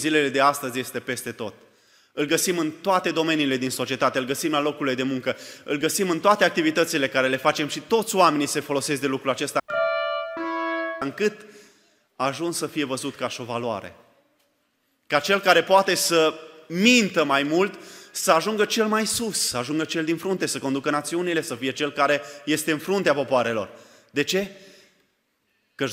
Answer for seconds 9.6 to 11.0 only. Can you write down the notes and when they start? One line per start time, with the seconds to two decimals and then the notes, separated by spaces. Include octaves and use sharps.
9.70 D5 E5 F6
10.37 E4 C#5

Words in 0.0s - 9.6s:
zilele de astăzi este peste tot. Îl găsim în toate domeniile din societate, îl găsim la locurile de muncă, îl găsim în toate activitățile care le facem și toți oamenii se folosesc de lucrul acesta